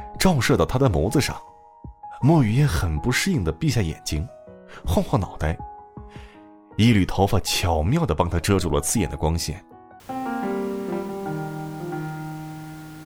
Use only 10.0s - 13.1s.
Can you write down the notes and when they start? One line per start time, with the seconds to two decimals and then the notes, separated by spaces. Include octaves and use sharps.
10.09 C4
10.26 A#3
10.43 G3
10.88 F3
10.92 G3
11.09 G3
11.26 D#3
11.80 F3
11.92 D#3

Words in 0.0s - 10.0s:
照射到他的眸子上，莫雨嫣很不适应的闭下眼睛，晃晃脑袋，一缕头发巧妙的帮他遮住了刺眼的光线。